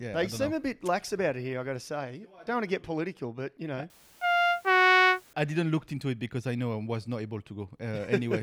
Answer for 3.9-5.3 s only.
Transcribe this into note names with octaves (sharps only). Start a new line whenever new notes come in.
F5
F#4